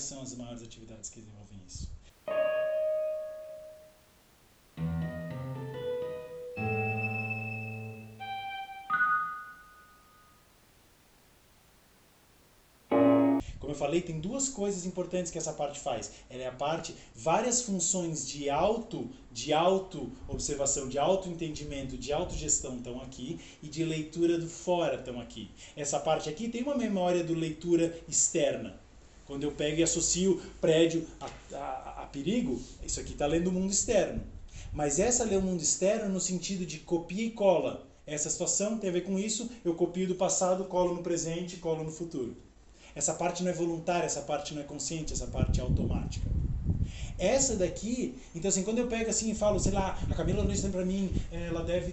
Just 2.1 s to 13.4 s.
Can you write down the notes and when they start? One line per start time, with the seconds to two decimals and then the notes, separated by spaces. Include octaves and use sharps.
2.28 C#5 D#5
4.77 E2
5.02 D#5
5.30 C3
5.55 A4
5.74 B4
6.02 D#5
6.57 A2 G#3 E7
8.19 G5
8.90 D#6 F#6
12.92 A#2 C#4 E4 G#4